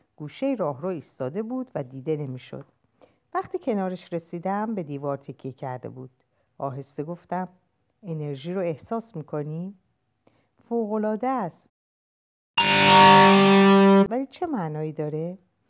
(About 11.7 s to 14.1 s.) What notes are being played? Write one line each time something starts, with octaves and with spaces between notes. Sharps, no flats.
G3 A#5